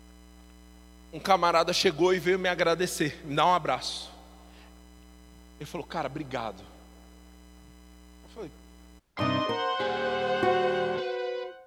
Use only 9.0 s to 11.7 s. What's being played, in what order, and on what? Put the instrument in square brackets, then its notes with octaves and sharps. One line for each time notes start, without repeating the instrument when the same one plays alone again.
[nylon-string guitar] G2 C3 [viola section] D4 D#4 D#5 [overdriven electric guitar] C6
[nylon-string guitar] A#4 [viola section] C5 F#5
[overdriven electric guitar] D#2 G3 [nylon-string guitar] G#4
[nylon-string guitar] F#4
[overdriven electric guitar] B4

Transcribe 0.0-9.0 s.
um camarada chegou e veio me agradecer, me dar um abraço. Ele falou, cara, obrigado. Eu falei,